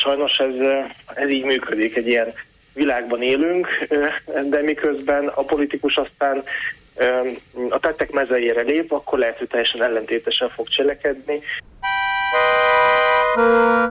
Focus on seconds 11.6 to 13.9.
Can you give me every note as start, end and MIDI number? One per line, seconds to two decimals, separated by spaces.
11.84 13.21 79
11.84 13.21 83
12.33 13.35 71
12.33 13.35 75
12.33 13.35 84
13.36 13.85 58
13.36 13.85 70
13.36 13.85 71